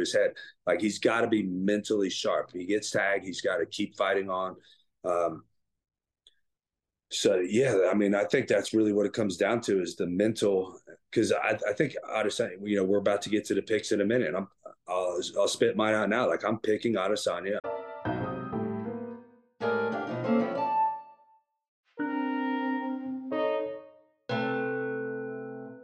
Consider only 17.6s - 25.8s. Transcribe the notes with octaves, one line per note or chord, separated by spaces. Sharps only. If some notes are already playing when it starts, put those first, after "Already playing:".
A#4 D5 E5 A5
B1 G#2 F#4 F5 G6
C3 F#3 G#3 D#6
A2 G3 A3 E4 G4
A#3 B3
A2 G#3 G4 G#4 A#4 D5
G#2 D4 G4 F5
B2 F3 D#4
A#3 C4 C#4 A4 C5
F3 G3 B3 C#4 E4
D5 A5
C4 D4 A#4 F#6
D#4 A4 C#5
C3 A3 B4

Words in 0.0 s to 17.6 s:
his head. Like he's got to be mentally sharp. He gets tagged, he's got to keep fighting on. Um, so yeah, I mean, I think that's really what it comes down to is the mental. Because I, I think Adesanya, you know, we're about to get to the picks in a minute. I'm, I'll, I'll spit mine out now. Like I'm picking Adesanya.